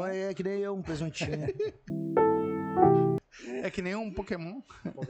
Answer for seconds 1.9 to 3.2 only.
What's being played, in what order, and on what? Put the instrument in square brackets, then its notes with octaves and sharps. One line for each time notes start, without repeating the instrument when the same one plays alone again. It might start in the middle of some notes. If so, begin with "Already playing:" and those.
Already playing: [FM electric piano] D#3 G3 C4 E4
[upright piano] A4
F#4
[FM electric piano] C3 E3 A3 E4 [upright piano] G4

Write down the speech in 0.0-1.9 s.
Então é que nem eu, um presuntinho.